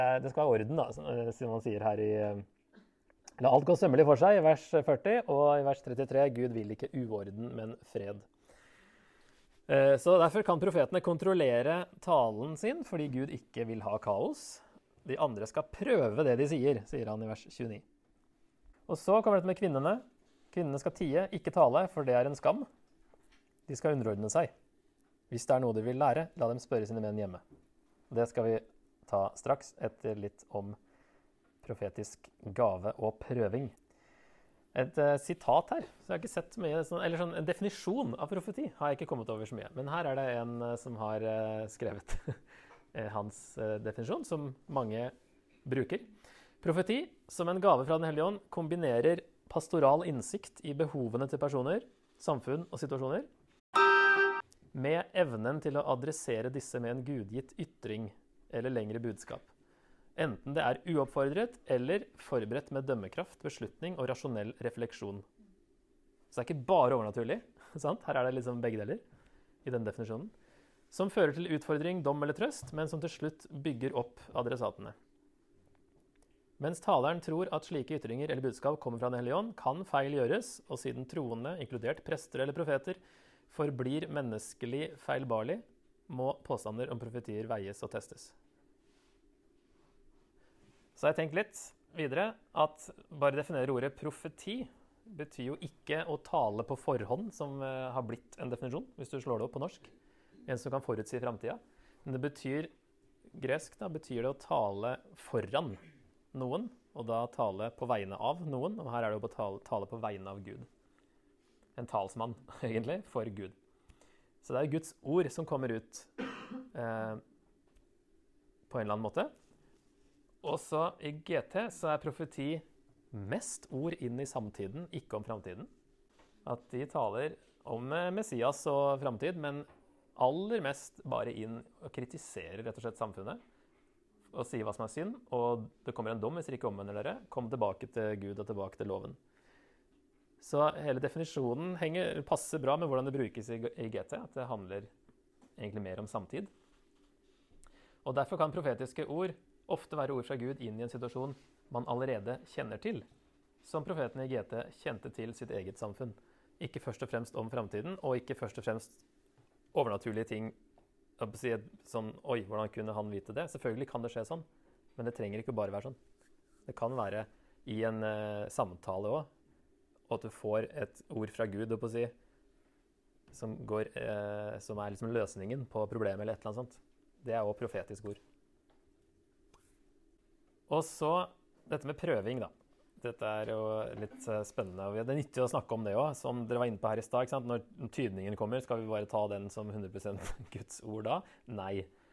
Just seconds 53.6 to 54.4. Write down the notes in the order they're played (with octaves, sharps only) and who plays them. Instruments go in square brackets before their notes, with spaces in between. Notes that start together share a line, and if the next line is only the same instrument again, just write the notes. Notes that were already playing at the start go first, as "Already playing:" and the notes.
[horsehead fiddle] G4 [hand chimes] A#5 D#6 E6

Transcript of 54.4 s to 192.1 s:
med evnen til å adressere disse med en gudgitt ytring eller lengre budskap. Enten det er uoppfordret eller forberedt med dømmekraft, beslutning og rasjonell refleksjon. Så det er ikke bare overnaturlig. Sant? Her er det liksom begge deler i den definisjonen. Som fører til utfordring, dom eller trøst, men som til slutt bygger opp adressatene. Mens taleren tror at slike ytringer eller budskap kommer fra Den hellige ånd, kan feil gjøres, og siden troende, inkludert prester eller profeter, forblir menneskelig feilbarlig, må påstander om profetier veies og testes. Så jeg tenkt litt videre at bare definere ordet profeti betyr jo ikke å tale på forhånd, som eh, har blitt en definisjon, hvis du slår det opp på norsk. En som kan forutsi framtida. Men det betyr gresk da, betyr det å tale foran noen, og da tale på vegne av noen. Og her er det jo å tale, tale på vegne av Gud. En talsmann, egentlig, for Gud. Så det er Guds ord som kommer ut eh, på en eller annen måte. Også i GT så er profeti mest ord inn i samtiden, ikke om framtiden. At de taler om eh, Messias og framtid, men aller mest bare inn og kritiserer rett og slett samfunnet og sier hva som er synd, og det kommer en dom hvis dere ikke omvender dere. Kom tilbake til Gud og tilbake til loven. Så hele definisjonen henger, passer bra med hvordan det brukes i, i GT. At det handler egentlig mer om samtid. Og Derfor kan profetiske ord ofte være ord fra Gud inn i en situasjon man allerede kjenner til, som profeten i GT kjente til sitt eget samfunn. Ikke først og fremst om framtiden, og ikke først og fremst overnaturlige ting. sånn Oi, hvordan kunne han vite det? Selvfølgelig kan det skje sånn, men det trenger ikke bare være sånn. Det kan være i en uh, samtale òg, og at du får et ord fra Gud, å si, som, går, uh, som er liksom løsningen på problemet eller et eller annet sånt. Det er òg profetisk ord. Og så dette med prøving, da. Dette er jo litt eh, spennende. og Det er nyttig å snakke om det òg, som dere var inne på her i stad. Når tydningen kommer, skal vi bare ta den som 100% Guds ord da? Nei.